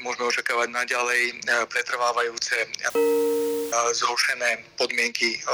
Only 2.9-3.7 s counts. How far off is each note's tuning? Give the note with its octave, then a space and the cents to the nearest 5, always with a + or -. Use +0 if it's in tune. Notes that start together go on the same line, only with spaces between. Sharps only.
D4 -35 A#4 -10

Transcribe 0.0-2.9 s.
Môžeme očakávať naďalej e, pretrvávajúce e,